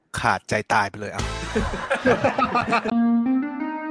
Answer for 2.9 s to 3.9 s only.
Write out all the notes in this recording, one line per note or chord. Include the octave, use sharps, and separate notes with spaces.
A#3
C4
D4
D#4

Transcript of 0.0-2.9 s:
ขาดใจตายไปเลยอะ